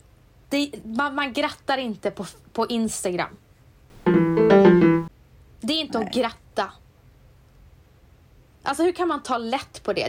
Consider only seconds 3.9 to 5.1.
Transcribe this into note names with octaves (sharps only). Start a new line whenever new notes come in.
F3
E3
A3
G3
F3
E3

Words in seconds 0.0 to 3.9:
Det, man, man grattar inte på, på Instagram.